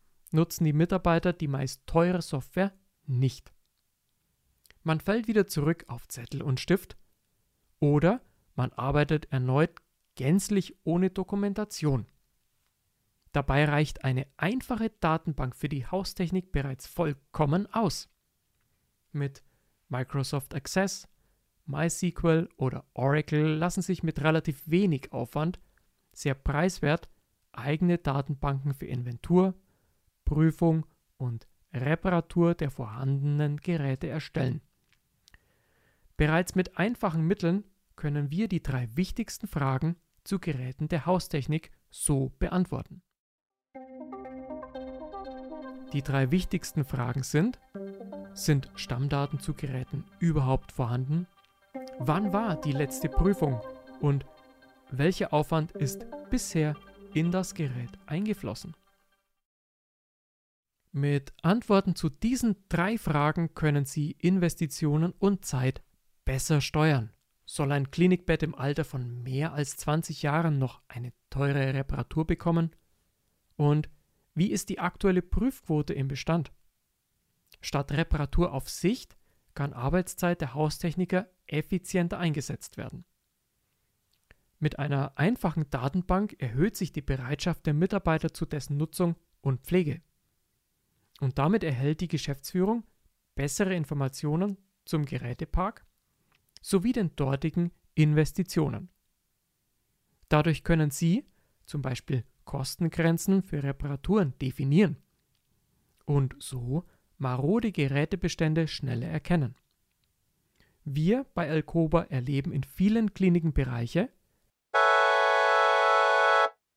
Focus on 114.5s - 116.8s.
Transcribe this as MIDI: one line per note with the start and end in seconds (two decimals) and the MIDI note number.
114.74 116.45 69
114.74 116.45 71
114.74 116.45 73
114.74 116.45 76
114.74 116.45 78
114.74 116.45 80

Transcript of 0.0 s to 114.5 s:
nutzen die Mitarbeiter die meist teure Software nicht. Man fällt wieder zurück auf Zettel und Stift oder man arbeitet erneut gänzlich ohne Dokumentation. Dabei reicht eine einfache Datenbank für die Haustechnik bereits vollkommen aus. Mit Microsoft Access, MySQL oder Oracle lassen sich mit relativ wenig Aufwand sehr preiswert eigene Datenbanken für Inventur, Prüfung und Reparatur der vorhandenen Geräte erstellen. Bereits mit einfachen Mitteln können wir die drei wichtigsten Fragen zu Geräten der Haustechnik so beantworten. Die drei wichtigsten Fragen sind, sind Stammdaten zu Geräten überhaupt vorhanden? Wann war die letzte Prüfung? Und welcher Aufwand ist bisher in das Gerät eingeflossen? Mit Antworten zu diesen drei Fragen können Sie Investitionen und Zeit besser steuern. Soll ein Klinikbett im Alter von mehr als 20 Jahren noch eine teure Reparatur bekommen? Und wie ist die aktuelle Prüfquote im Bestand? Statt Reparatur auf Sicht kann Arbeitszeit der Haustechniker effizienter eingesetzt werden. Mit einer einfachen Datenbank erhöht sich die Bereitschaft der Mitarbeiter zu dessen Nutzung und Pflege. Und damit erhält die Geschäftsführung bessere Informationen zum Gerätepark sowie den dortigen Investitionen. Dadurch können Sie zum Beispiel Kostengrenzen für Reparaturen definieren und so marode Gerätebestände schneller erkennen. Wir bei Alcoba erleben in vielen Kliniken Bereiche,